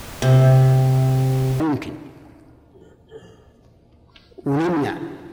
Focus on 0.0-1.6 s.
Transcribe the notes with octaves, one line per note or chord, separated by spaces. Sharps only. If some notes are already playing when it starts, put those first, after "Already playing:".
C3